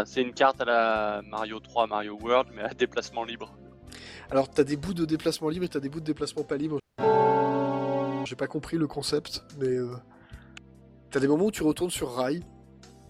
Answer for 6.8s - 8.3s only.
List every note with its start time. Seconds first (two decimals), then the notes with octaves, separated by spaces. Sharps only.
6.98 C3 G3 C#4 A4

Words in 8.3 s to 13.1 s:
j'ai pas compris le concept, mais euh, t'as des moments où tu retournes sur rail,